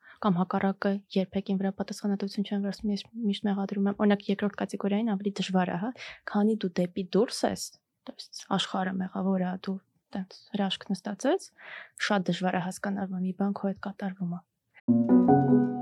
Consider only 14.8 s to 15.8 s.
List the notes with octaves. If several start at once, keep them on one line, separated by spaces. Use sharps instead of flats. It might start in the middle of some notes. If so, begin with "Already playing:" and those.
A#2
F#3 B3
C#3 F#5
G#3 B3